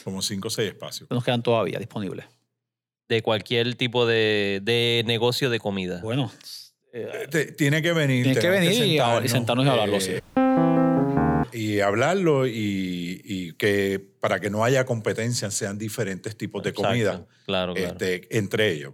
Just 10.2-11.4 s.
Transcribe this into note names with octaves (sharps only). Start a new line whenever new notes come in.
C4
E3
C4
C#3
D#2